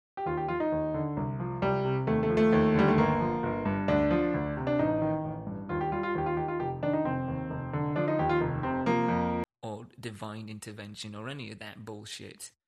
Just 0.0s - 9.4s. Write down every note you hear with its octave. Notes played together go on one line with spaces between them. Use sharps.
G4
D#2 F4
G4
F3 F4
D#4
D#2
D3
C2
F3
C2 G3
C3
D#2 A3
A3
F3
A3
D#2
D3 G3
A3
G1 A#3
F3
G1
G2
D2 D4
F3
D2
C3
D4
A1 D#4
D#3
A1
G2
D#2 F4
G4
G3 F4
F4
D#2 G4
F4
D#3 G4
F4
F1 G4
D#3 D4
D#4
F1 C4
D#2
F1
D3
F3 D4
D#4
D#2 G4
F4
F1
C3 C4
F3 A#3
F2